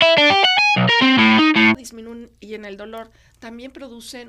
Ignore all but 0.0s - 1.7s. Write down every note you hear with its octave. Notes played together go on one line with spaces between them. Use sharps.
E4
D4
G4
F#5
G#5
B1
A#4
C4
A2
D#4
A2